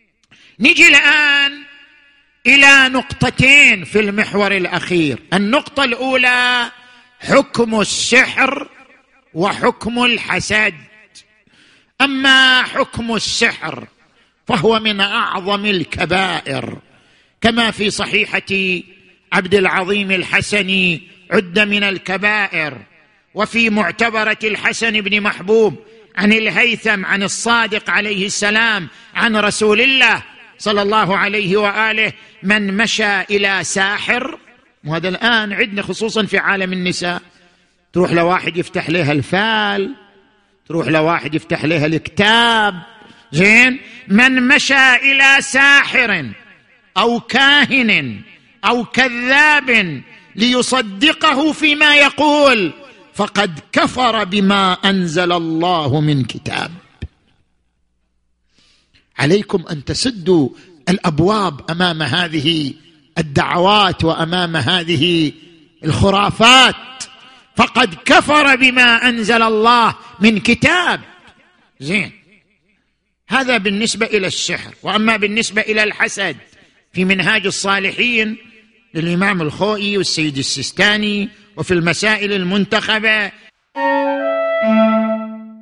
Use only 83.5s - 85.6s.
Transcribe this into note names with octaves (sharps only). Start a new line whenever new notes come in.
C#4 A#5
A5
G5
E5
A3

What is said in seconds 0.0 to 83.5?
نجي الآن إلى نقطتين في المحور الأخير. النقطة الأولى حكم السحر وحكم الحسد. أما حكم السحر فهو من أعظم الكبائر. كما في صحيحة عبد العظيم الحسني عد من الكبائر وفي معتبرة الحسن بن محبوب عن الهيثم عن الصادق عليه السلام عن رسول الله صلى الله عليه وآله من مشى إلى ساحر. وهذا الآن عندنا خصوصا في عالم النساء. تروح لواحد يفتح لها الفال تروح لواحد يفتح لها الكتاب. زين؟ من مشى إلى ساحر أو كاهن أو كذاب ليصدقه فيما يقول فقد كفر بما أنزل الله من كتاب. عليكم أن تسدوا الأبواب أمام هذه الدعوات وأمام هذه الخرافات. فقد كفر بما أنزل الله من كتاب. زين. هذا بالنسبة إلى السحر وأما بالنسبة إلى الحسد في منهاج الصالحين للإمام الخوئي والسيد السيستاني وفي المسائل المنتخبة